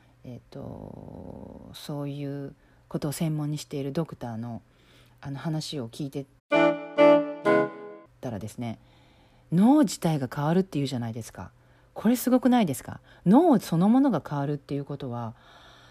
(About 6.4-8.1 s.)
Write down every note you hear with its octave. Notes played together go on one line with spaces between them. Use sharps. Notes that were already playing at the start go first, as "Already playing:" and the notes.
E3 A3 D4
E3 A3 D4
C#3 E3 G#3 B3 E4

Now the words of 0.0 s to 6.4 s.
うえっ、ー、とそういうことを専門にしているドクターのあの話を聞いて